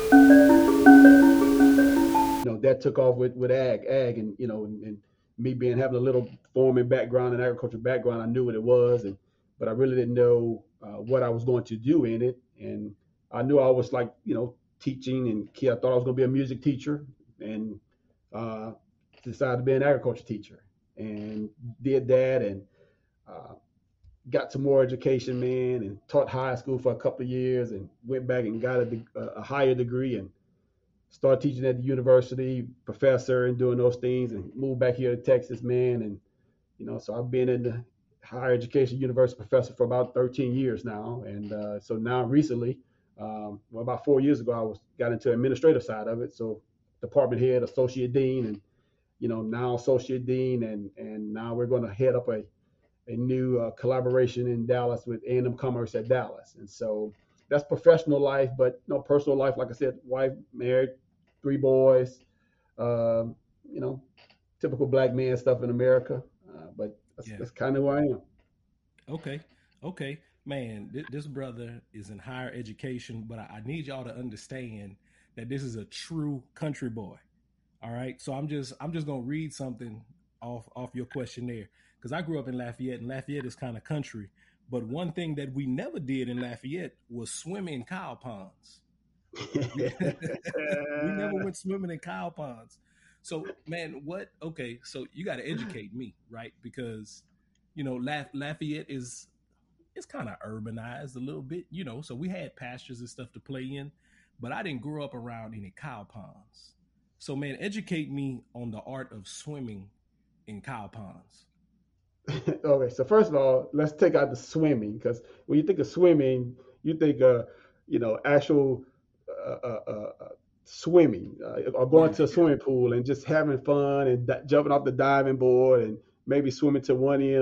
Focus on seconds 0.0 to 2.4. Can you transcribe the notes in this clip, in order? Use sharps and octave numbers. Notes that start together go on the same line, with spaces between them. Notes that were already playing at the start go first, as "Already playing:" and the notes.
Already playing: A4
C#4
D5
E4
G#4
C#4
C#5
E4
G#4
C#4
C#5
E4
A5